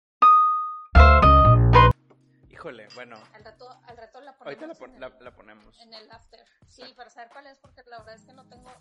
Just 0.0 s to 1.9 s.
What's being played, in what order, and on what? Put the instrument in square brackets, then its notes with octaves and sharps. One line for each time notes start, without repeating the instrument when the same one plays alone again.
[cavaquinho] D#6
[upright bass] D2 [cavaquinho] C5 E5 F5
[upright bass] C#2 [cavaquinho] D#5
[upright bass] A#1
[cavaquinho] D#4 B4 C6